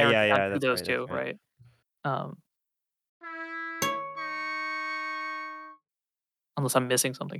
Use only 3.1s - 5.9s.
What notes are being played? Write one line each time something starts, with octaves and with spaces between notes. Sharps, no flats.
E4
C#5
D#4 C#6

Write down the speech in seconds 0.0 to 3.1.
narrowed yeah, yeah, down those right, two, right. right? Um,